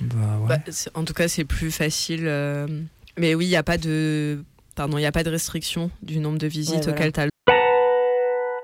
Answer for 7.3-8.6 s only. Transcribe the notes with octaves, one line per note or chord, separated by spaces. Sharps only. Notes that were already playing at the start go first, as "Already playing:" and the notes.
B4 F#5 A5 A#5